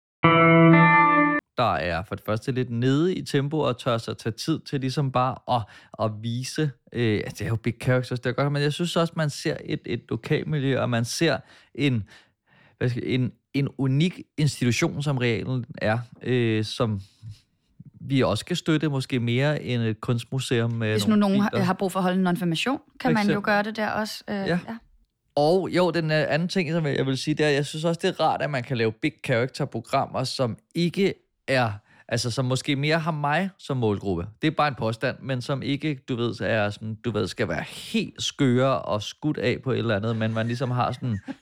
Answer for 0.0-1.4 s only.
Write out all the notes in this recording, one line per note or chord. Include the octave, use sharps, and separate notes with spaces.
E3
D4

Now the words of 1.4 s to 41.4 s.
der er for det første lidt nede i tempo og tør sig tage tid til ligesom bare at, at vise. Øh, altså, det er jo big characters, det er godt, men jeg synes også, man ser et, et lokalmiljø, og man ser en, hvad skal, en, en unik institution, som realen er, øh, som vi også kan støtte måske mere end et kunstmuseum med Hvis nu nogen har, biler. har brug for at holde en non-formation, kan man jo gøre det der også. Øh, ja. ja. Og jo, den øh, anden ting, som jeg vil sige, det er, jeg synes også, det er rart, at man kan lave big character-programmer, som ikke er, altså som måske mere har mig som målgruppe. Det er bare en påstand, men som ikke, du ved, er sådan, du ved, skal være helt skøre og skudt af på et eller andet, men man ligesom har sådan,